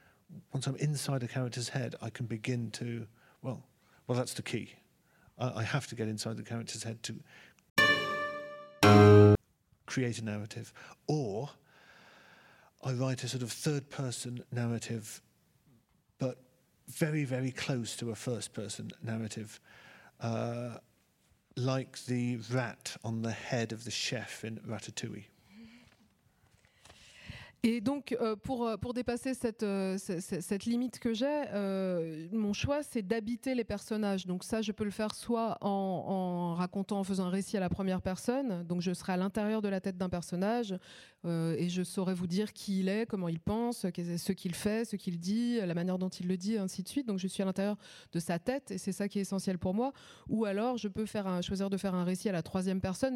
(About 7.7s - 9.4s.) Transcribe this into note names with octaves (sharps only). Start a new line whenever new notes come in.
D5
G#2